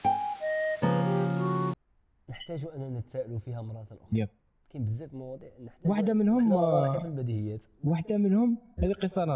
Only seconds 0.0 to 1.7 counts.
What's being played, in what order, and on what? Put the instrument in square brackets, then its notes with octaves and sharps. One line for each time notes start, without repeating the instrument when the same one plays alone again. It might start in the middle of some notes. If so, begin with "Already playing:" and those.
[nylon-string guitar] G5 [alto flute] G#5
[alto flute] D#5
[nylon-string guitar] C#3 F3 A#3 [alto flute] B4
[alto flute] G4
F#4